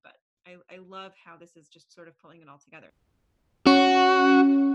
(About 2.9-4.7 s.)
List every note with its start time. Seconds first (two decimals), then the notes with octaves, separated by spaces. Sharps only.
3.67 C#4 F#4